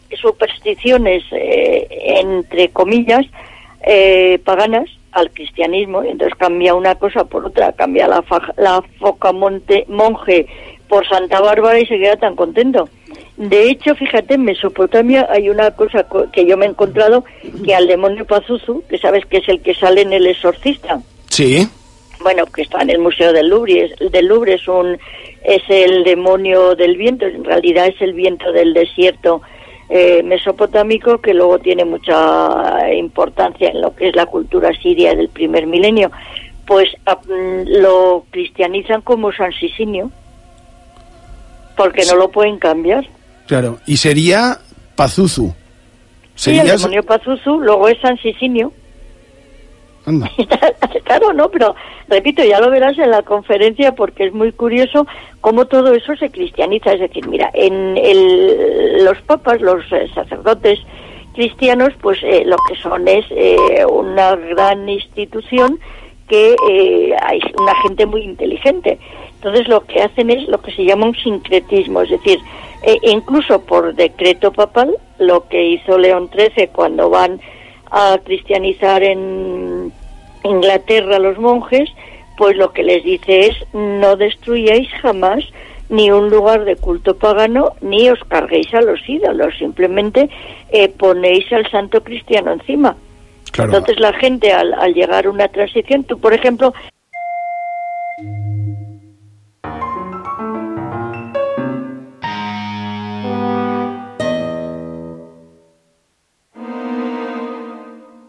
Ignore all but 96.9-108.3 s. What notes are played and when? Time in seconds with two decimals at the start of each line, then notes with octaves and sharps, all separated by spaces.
97.13 F5
98.20 G#2
99.64 D#2
99.81 C6
99.96 F#3
100.12 E6
100.25 C#6
100.39 A3
100.54 E4
100.77 C2
100.92 A#2
101.14 E7
101.35 C#5
101.57 C3
102.24 E2 G#2 A#5
103.24 B3 G4
104.20 E2 D#5
106.55 A#3 B3 D4 D#4 C5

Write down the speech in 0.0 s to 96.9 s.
supersticiones, eh, entre comillas, eh, paganas al cristianismo. Entonces cambia una cosa por otra, cambia la, fa- la foca monte, monje por Santa Bárbara y se queda tan contento. De hecho, fíjate, en Mesopotamia hay una cosa co- que yo me he encontrado, que al demonio Pazuzu, que sabes que es el que sale en El Exorcista, Sí. Bueno, que está en el Museo del Louvre, es, del Louvre es un es el demonio del viento, en realidad es el viento del desierto eh, mesopotámico que luego tiene mucha importancia en lo que es la cultura siria del primer milenio. Pues ah, mm, lo cristianizan como San Sisinio, porque no lo pueden cambiar. Claro, y sería Pazuzu. Sí, el Sería... demonio Pazuzu, luego es San Sisinio. Claro, no, pero repito, ya lo verás en la conferencia porque es muy curioso cómo todo eso se cristianiza. Es decir, mira, en el, los papas, los eh, sacerdotes cristianos, pues eh, lo que son es eh, una gran institución que eh, hay una gente muy inteligente. Entonces lo que hacen es lo que se llama un sincretismo, es decir, eh, incluso por decreto papal, lo que hizo León XIII cuando van a cristianizar en Inglaterra los monjes, pues lo que les dice es no destruyáis jamás ni un lugar de culto pagano ni os carguéis a los ídolos, simplemente eh, ponéis al santo cristiano encima. Claro. Entonces la gente al, al llegar a una transición, tú por ejemplo,